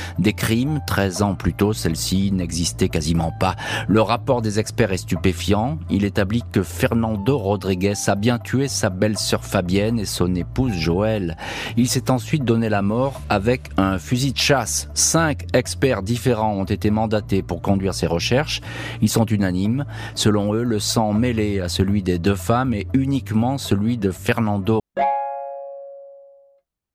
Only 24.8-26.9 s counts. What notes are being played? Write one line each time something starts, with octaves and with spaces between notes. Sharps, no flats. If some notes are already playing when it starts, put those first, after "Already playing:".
C#5 F5 G#5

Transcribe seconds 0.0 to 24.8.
des crimes, 13 ans plus tôt, celle-ci n'existait quasiment pas. Le rapport des experts est stupéfiant. Il établit que Fernando Rodriguez a bien tué sa belle-sœur Fabienne et son épouse Joëlle. Il s'est ensuite donné la mort avec un fusil de chasse. Cinq experts différents ont été mandatés pour conduire ces recherches. Ils sont unanimes. Selon eux, le sang mêlé à celui des deux femmes est uniquement celui de Fernando